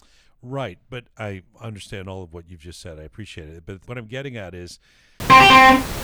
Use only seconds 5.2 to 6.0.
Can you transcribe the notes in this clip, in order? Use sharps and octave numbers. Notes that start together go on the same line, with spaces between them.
C4
G4
C4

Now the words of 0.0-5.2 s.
Right, but I understand all of what you've just said. I appreciate it. But what I'm getting at is